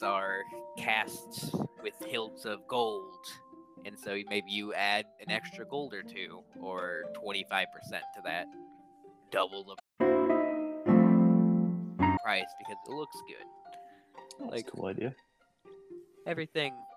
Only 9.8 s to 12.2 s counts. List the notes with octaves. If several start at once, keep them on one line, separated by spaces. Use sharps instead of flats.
A#3 D4 E4 F#4 C5
D#4 D#5 E5
F3 G3 A3 C4 D4 F4
F#2 C#4 D4 G#5 A#5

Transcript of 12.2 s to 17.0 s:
price because it looks good That's Like- a cool idea. everything